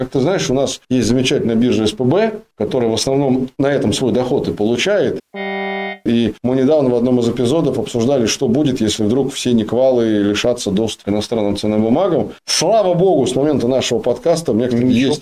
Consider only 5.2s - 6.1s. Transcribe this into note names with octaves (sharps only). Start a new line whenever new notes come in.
G3 D#5 F5 F#5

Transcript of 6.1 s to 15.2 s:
И мы недавно в одном из эпизодов обсуждали, что будет, если вдруг все неквалы лишатся доступа к иностранным ценным бумагам. Слава богу, с момента нашего подкаста у меня, есть...